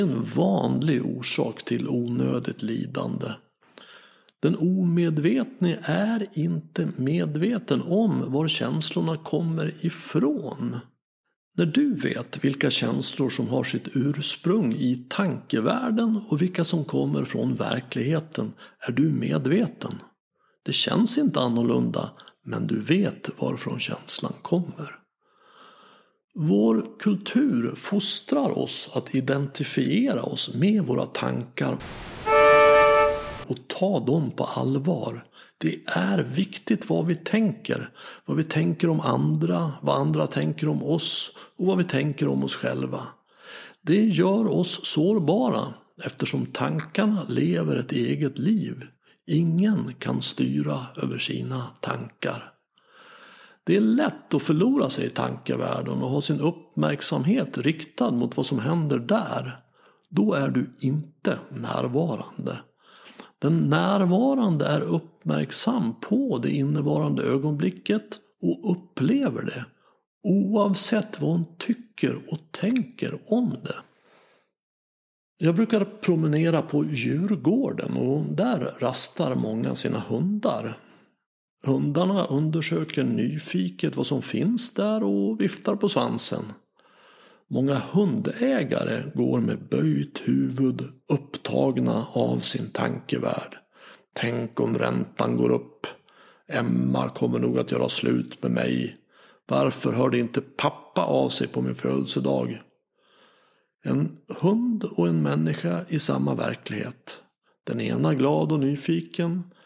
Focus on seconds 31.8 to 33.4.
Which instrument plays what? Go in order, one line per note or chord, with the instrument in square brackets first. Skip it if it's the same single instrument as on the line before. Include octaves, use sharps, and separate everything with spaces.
[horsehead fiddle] A4 D5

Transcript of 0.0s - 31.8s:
en vanlig orsak till onödigt lidande. Den omedvetne är inte medveten om var känslorna kommer ifrån. När du vet vilka känslor som har sitt ursprung i tankevärlden och vilka som kommer från verkligheten är du medveten. Det känns inte annorlunda men du vet varifrån känslan kommer. Vår kultur fostrar oss att identifiera oss med våra tankar